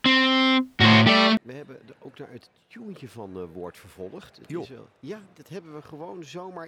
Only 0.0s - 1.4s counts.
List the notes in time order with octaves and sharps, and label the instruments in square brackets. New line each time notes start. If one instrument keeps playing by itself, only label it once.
[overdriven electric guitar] C4
[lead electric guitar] A2 [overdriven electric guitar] F#4 C5
[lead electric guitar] A3 [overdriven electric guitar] G4 D5